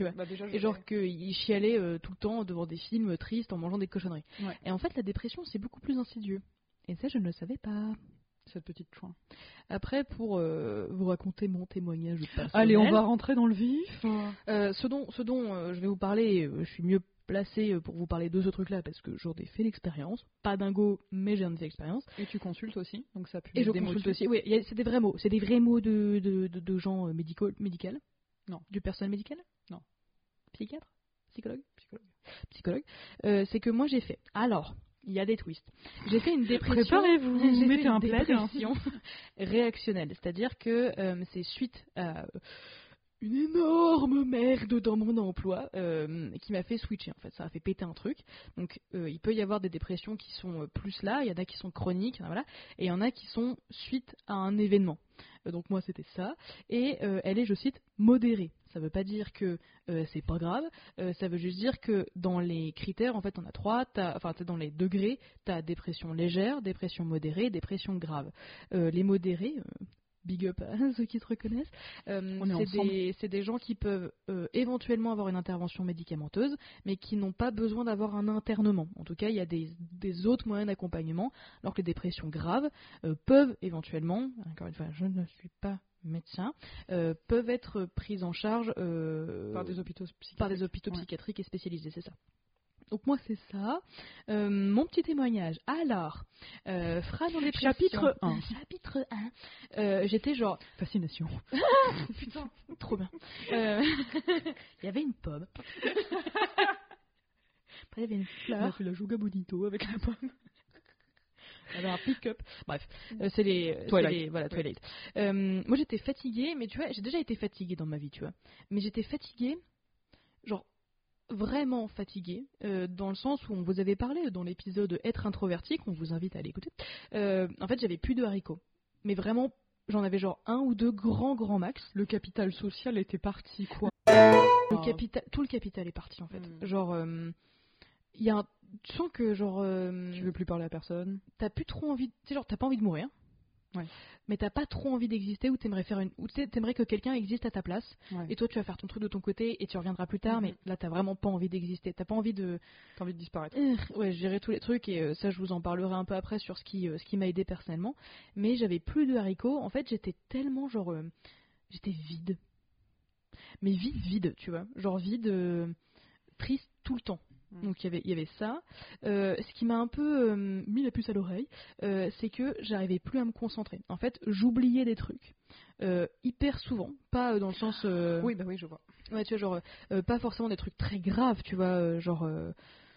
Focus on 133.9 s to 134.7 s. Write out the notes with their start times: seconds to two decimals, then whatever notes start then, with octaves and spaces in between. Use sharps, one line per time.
134.07 F#3 A3 E5
134.12 A2
134.32 B4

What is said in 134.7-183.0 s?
Le capital, tout le capital est parti en fait. Hmm. Genre, euh, il y a, un, tu sens que genre, euh, Tu veux plus parler à personne. t'as plus trop envie, tu sais genre t'as pas envie de mourir. Ouais. Mais t'as pas trop envie d'exister ou t'aimerais faire une, ou t'aimerais que quelqu'un existe à ta place Ouais. et toi tu vas faire ton truc de ton côté et tu reviendras plus tard. Mhm. Mais là t'as vraiment pas envie d'exister. T'as pas envie de, T'as envie de disparaître. Euh, ouais, gérer tous les trucs et euh, ça je vous en parlerai un peu après sur ce qui, euh, ce qui m'a aidé personnellement. Mais j'avais plus de haricots. En fait j'étais tellement genre, euh, j'étais vide. Mais vide, vide, tu vois. Genre vide, triste tout le temps. Mm. Donc il y avait- il y avait ça. Euh, ce qui m'a un peu euh, mis la puce à l'oreille, euh, c'est que j'arrivais plus à me concentrer. En fait, j'oubliais des trucs. Hyper souvent, pas dans le sens... euh, Oui, bah oui, je vois. Ouais, tu vois, genre, pas forcément des trucs très graves, tu vois, genre,